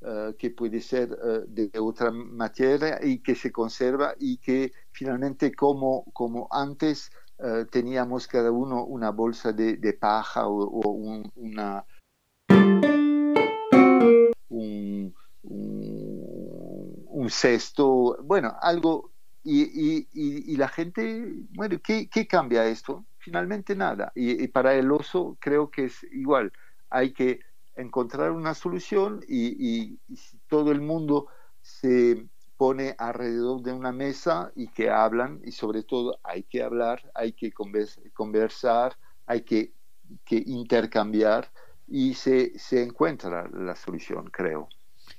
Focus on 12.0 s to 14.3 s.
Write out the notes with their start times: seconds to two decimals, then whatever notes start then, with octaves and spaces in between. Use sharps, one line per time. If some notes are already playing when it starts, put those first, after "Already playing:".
12.50 G3 F4 G#4 A4
12.83 D4
13.36 A4
13.72 C4 F4 F#4
14.00 A#3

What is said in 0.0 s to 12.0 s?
que puede ser de otra materia y que se conserva y que finalmente como, como antes eh, teníamos cada uno una bolsa de, paja o, un, una,